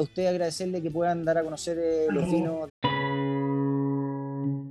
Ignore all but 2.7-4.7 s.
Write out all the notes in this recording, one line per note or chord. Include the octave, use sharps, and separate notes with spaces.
C#3 B4 B5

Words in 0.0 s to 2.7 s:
usted agradecerle que puedan dar a conocer eh, los vinos